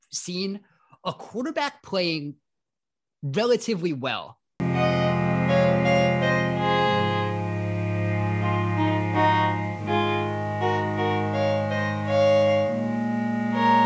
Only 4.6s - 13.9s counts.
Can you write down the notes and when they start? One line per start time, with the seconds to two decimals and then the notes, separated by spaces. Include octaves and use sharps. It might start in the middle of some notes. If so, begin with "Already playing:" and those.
Already playing: F2 C3 F3 G#3
4.74 D#5 F#5
5.48 C#5 F5
5.84 C#5 F5
6.21 C5 D#5
6.57 G#4 C5
6.94 G#2 F3 G#3
8.41 F4
8.76 D#4
9.14 D#4 F#4
9.86 G#2 D#3 G#3 F4 G#4
10.60 F#4 A#4
10.97 F#4 A#4
11.33 C#5 F5
11.69 C5 D#5
12.06 C#5 F5
12.79 A#2 G#3
13.52 A#4 C#5